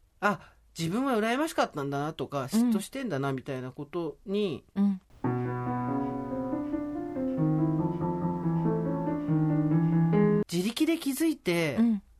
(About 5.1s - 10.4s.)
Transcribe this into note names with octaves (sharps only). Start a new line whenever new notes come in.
B2
B3
B3
C#3
C#3
C4
D4
D4
F4
C4
D#3
E4
F2
F2
F2
E3
A3
C#4
D4
D#3
D4
E3
E3
G#3